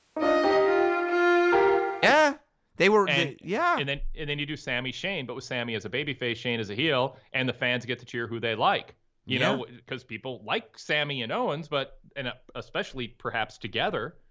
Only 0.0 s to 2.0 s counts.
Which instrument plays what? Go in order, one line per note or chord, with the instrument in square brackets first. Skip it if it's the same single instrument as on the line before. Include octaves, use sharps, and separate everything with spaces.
[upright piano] D#4
[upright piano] D4 F4 [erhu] D#5
[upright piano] D#4 G4
[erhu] F4
F4
[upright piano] G4 A#4